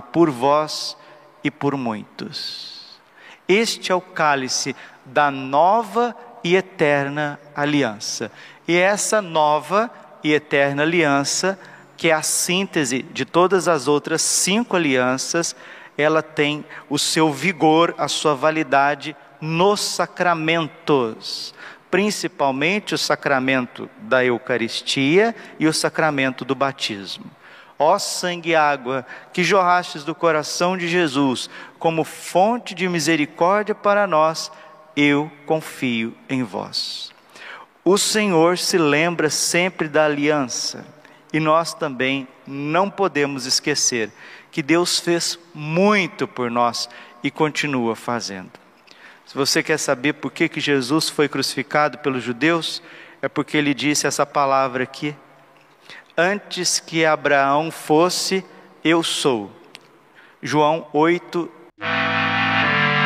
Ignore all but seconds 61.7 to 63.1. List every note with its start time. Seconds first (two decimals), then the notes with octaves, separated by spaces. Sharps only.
61.80 G#2 E3 A3 C4
62.61 D3 G3 A#3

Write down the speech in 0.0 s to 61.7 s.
por vós e por muitos. Este é o cálice da nova e eterna aliança. E essa nova e eterna aliança, que é a síntese de todas as outras cinco alianças, ela tem o seu vigor, a sua validade nos sacramentos, principalmente o sacramento da Eucaristia e o sacramento do batismo. Ó sangue e água que jorrastes do coração de Jesus como fonte de misericórdia para nós, eu confio em vós. O Senhor se lembra sempre da aliança e nós também não podemos esquecer que Deus fez muito por nós e continua fazendo. Se você quer saber por que, que Jesus foi crucificado pelos judeus, é porque ele disse essa palavra aqui: Antes que Abraão fosse, eu sou. João 8,